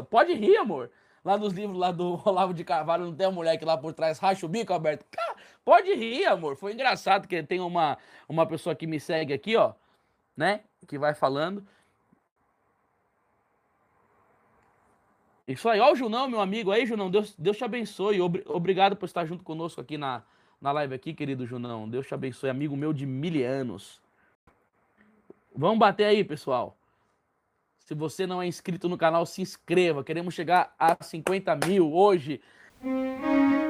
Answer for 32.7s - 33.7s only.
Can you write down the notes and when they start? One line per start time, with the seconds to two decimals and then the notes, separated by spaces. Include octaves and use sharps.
32.83 C4
33.21 C#4 D#4